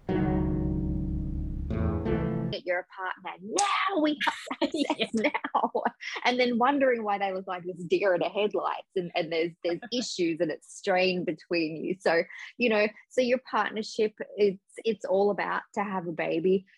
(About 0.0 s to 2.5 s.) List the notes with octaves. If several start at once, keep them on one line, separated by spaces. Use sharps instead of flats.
D1 C#2 D#3 F#3
G1 E2 A2
C2 E3 F3 A3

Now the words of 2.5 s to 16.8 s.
at your partner now we have sex yeah. now. And then wondering why they look like this deer in a headlights and, and there's there's issues and it's strained between you. So you know so your partnership it's it's all about to have a baby.